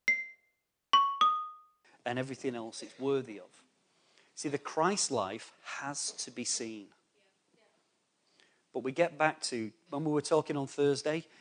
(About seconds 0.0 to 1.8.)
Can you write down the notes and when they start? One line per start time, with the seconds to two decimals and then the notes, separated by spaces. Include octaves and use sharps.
0.08 C7
0.93 C#6
1.21 D#6